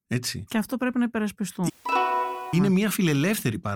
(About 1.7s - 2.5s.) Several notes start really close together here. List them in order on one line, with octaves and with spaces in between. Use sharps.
B5 E5 B4 F#4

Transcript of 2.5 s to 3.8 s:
Είναι μια φιλελεύθερη